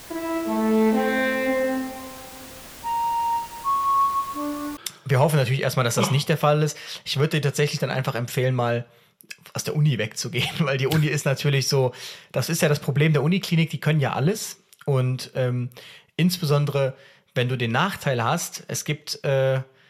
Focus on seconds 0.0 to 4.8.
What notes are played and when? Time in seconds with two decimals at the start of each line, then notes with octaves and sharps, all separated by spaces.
0.11 E4
0.46 A3
0.92 C4
1.49 C4
2.84 A#5
3.65 C#6
4.34 D4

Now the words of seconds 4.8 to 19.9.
Wir hoffen natürlich erstmal, dass das nicht der Fall ist. Ich würde dir tatsächlich dann einfach empfehlen, mal aus der Uni wegzugehen, weil die Uni ist natürlich so, das ist ja das Problem der Uniklinik, die können ja alles und ähm, insbesondere, wenn du den Nachteil hast, es gibt äh,